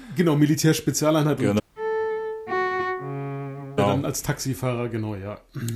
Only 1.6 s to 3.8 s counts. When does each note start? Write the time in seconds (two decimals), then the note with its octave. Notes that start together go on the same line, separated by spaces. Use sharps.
1.78 A4
2.49 F#4
3.01 C#3